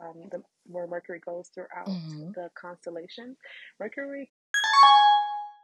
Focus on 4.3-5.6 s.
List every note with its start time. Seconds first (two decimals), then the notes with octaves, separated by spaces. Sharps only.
4.54 G#6
4.64 A5
4.73 C#6
4.83 G#5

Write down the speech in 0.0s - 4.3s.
um the where Mercury goes throughout mm-hmm. the constellation. Mercury